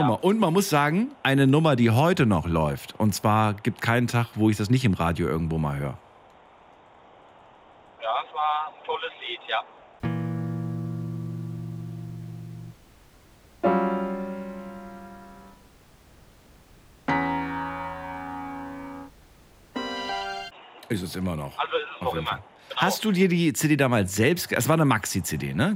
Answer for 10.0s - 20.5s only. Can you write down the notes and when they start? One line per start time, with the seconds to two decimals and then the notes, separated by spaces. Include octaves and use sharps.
10.03 A#2 E3
13.63 F#3 G3 C#4 F4
17.08 E2 C#4 A#5 B6
19.76 G3 B3 C4 A#4 F5 B5 F6 G6
20.09 G5